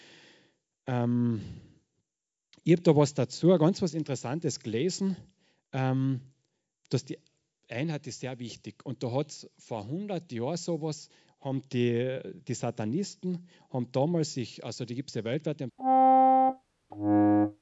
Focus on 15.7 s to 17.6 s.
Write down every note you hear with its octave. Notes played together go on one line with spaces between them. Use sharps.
C4
G#2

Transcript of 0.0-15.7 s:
Ähm, ich habe da was dazu, ganz was Interessantes gelesen, ähm, dass die Einheit ist sehr wichtig. Und da hat es vor 100 Jahren sowas, haben die, die Satanisten, haben damals sich, also die gibt es ja weltweit, die haben